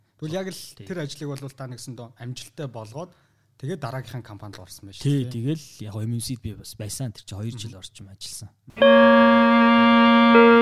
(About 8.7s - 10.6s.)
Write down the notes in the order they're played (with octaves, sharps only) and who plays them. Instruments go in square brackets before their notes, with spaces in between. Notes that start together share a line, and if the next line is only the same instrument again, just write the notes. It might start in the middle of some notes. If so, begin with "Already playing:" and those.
[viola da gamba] A#3 [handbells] C#5
[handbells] A#4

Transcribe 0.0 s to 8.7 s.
Тэгвэл яг л тэр ажлыг бол та нэгсэн доо амжилттай болгоод Тэгээд дараагийнхаа компанид орсон байж тээ. Тэгэл яг MMC-д би бас байсан. Тэр чинь 2 жил орчим ажилласан.